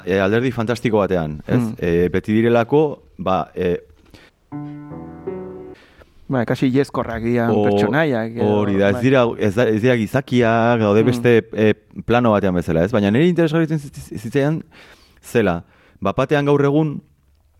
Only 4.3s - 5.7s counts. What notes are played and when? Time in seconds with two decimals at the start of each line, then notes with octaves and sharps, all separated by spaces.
4.52 D3
4.91 E2
5.27 F#3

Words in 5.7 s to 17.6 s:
Bai, kasi jezkorrak o- pertsonaiak. Hori da, ez bai. dira, ez, da, ez dira gizakiak, daude Mm. beste e, plano batean bezala, ez? Baina niri interesgarritzen zitzaidan zela, bapatean gaur egun,